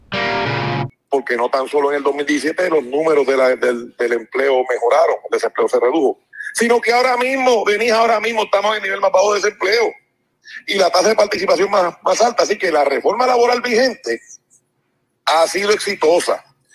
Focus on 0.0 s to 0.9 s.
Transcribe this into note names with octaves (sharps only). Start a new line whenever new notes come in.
G3 A#3
A#2 C#3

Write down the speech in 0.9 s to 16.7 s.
porque no tan solo en el 2017 los números de la, del, empleo mejoraron, el desempleo se redujo, sino que ahora mismo, venís ahora mismo, estamos en el nivel más bajo de desempleo y la tasa de participación más, más alta. Así que la reforma laboral vigente ha sido exitosa.